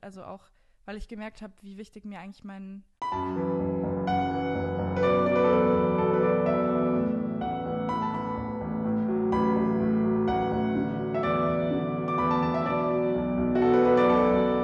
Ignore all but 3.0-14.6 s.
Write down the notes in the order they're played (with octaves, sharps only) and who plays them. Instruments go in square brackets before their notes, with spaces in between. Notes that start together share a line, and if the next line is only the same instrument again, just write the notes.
[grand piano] B5
F#2 A5
E3
F#1
F#1
F#2 F#5
E3
F#1
F#1
B4
B2 D5
F#3 D5
B4
A4
E2 B4
E2
B2 A4
B4
F#3 D5
E2 E5
E2
A2
E3
A1 F#5
A1
A2 B5
A5
E3 B5
A1
A1
A2
F#3
A1 B5
A1
A2
F#3
A1 F#5
A1
D3
F#3
E5
E2 D5
E2
D3
F#3
D6
E2 B5
A5
E2 A5
E5
B2 D5
F#3
B1
B1
F#4
B2 A4
B4
F#3 B4
D5
B1 A4
B1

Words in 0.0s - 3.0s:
Also auch, weil ich gemerkt habe, wie wichtig mir eigentlich mein,